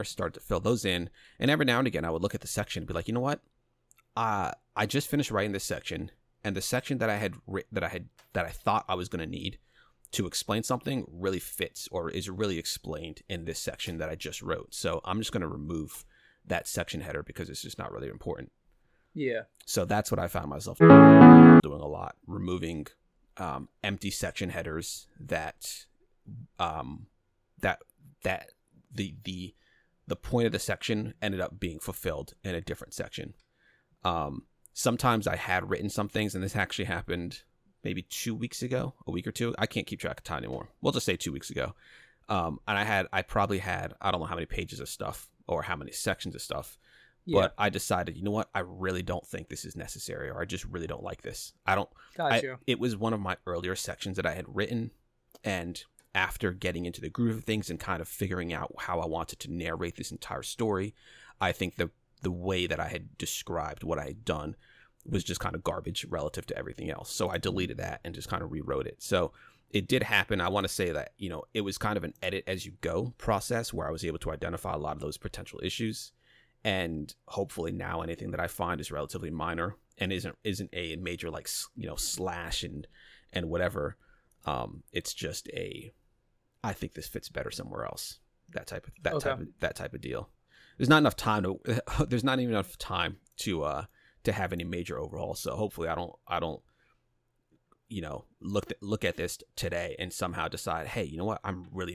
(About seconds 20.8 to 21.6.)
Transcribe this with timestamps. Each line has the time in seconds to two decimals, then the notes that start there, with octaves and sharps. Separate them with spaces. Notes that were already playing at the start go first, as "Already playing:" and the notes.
Already playing: E3 E4 G#4
20.90 A2 C#4
21.21 E3 B3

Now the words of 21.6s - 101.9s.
doing a lot, removing um, empty section headers that um, that that the the the point of the section ended up being fulfilled in a different section. Um, sometimes I had written some things, and this actually happened maybe two weeks ago, a week or two. I can't keep track of time anymore. We'll just say two weeks ago. Um, and I had, I probably had, I don't know how many pages of stuff or how many sections of stuff, yeah. but I decided, you know what? I really don't think this is necessary, or I just really don't like this. I don't. Gotcha. I, it was one of my earlier sections that I had written, and after getting into the groove of things and kind of figuring out how I wanted to narrate this entire story, I think the the way that I had described what I had done was just kind of garbage relative to everything else. So I deleted that and just kind of rewrote it. So it did happen. I want to say that, you know, it was kind of an edit as you go process where I was able to identify a lot of those potential issues. And hopefully now anything that I find is relatively minor and isn't isn't a major like you know slash and and whatever. Um, it's just a I think this fits better somewhere else. That type of that okay. type of that type of deal. There's not enough time to there's not even enough time to uh to have any major overhaul. So hopefully, I don't I don't you know look th- look at this today and somehow decide, hey, you know what, I'm really